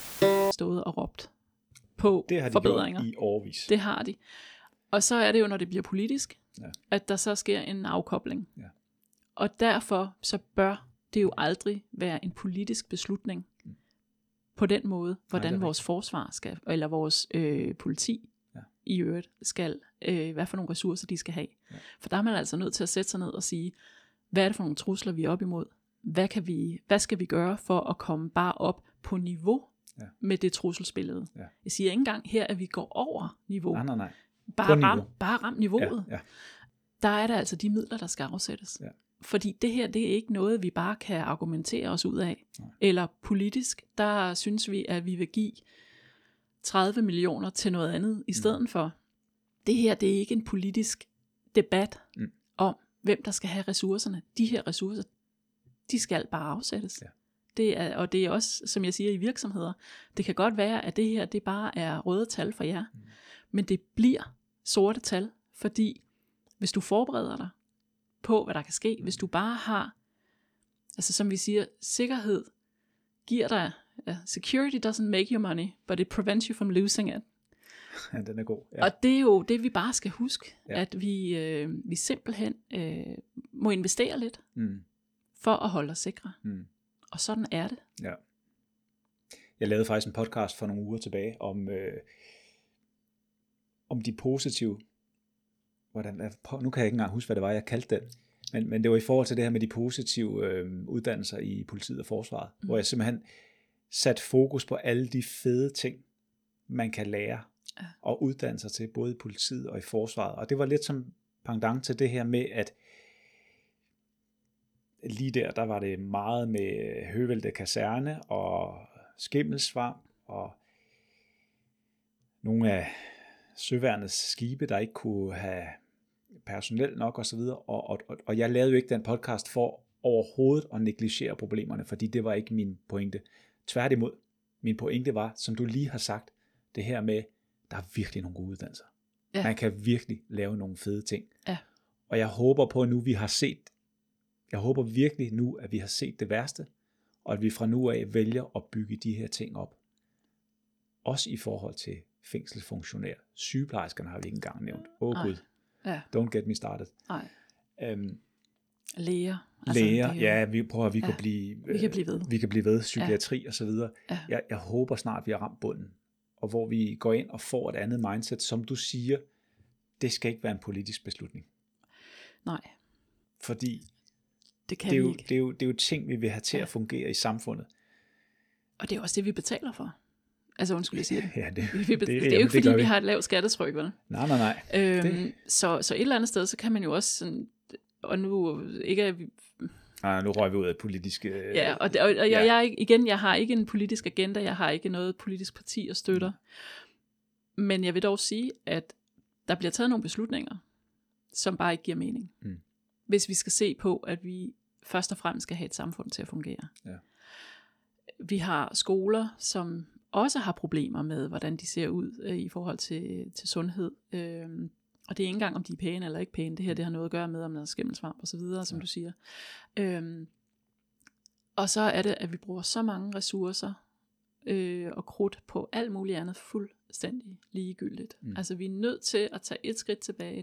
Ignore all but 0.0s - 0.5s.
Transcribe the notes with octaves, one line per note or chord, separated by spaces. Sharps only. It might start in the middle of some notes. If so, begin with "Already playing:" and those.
G3